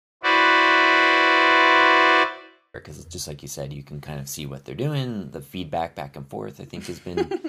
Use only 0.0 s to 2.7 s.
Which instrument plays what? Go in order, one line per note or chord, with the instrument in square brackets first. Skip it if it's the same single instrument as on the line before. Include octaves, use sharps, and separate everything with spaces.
[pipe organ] E4 F#4 B4 C5 D5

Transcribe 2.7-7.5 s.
Because it's just like you said, you can kind of see what they're doing. The feedback back and forth, I think, has been